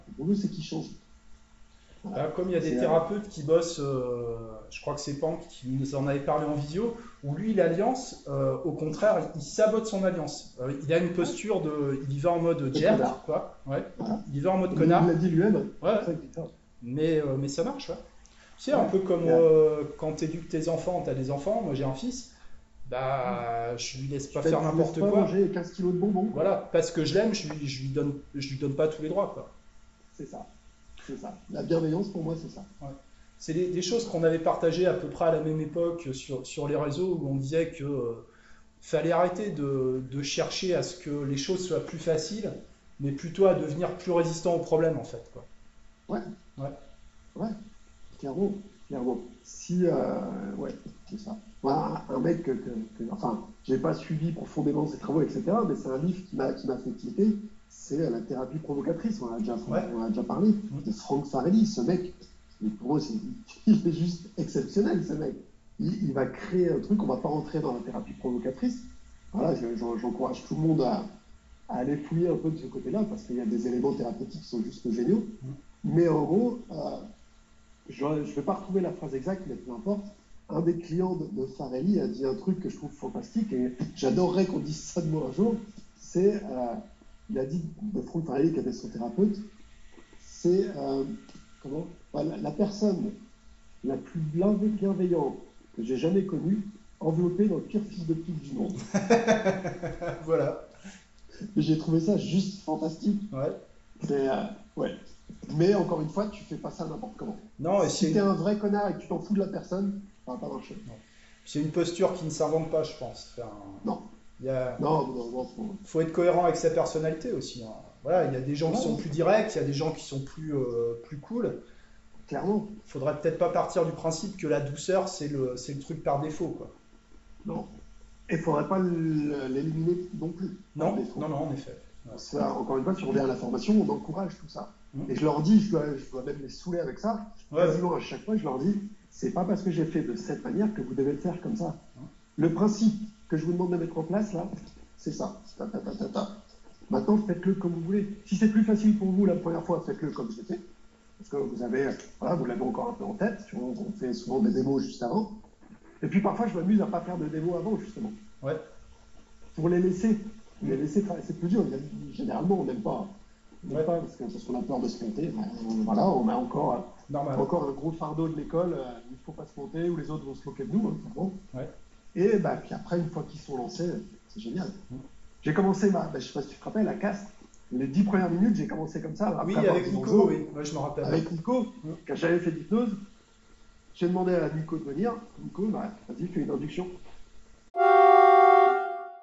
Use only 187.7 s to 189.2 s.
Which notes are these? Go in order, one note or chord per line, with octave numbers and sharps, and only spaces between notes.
F#4 G4 F5